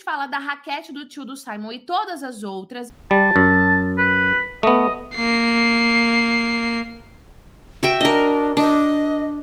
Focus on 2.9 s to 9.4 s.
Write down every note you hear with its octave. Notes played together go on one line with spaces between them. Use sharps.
G3 A5
F#2
B4
A3 B3 D#5
A#3 C7
F#4 E5 G5
D4 A#4 D#5
D4 D#5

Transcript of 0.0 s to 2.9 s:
fala da raquete do tio do Simon e todas as outras,